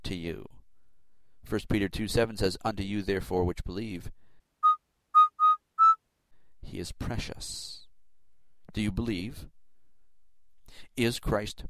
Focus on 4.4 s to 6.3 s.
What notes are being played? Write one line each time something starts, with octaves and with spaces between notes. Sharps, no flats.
D#6
D#6
D#6
E6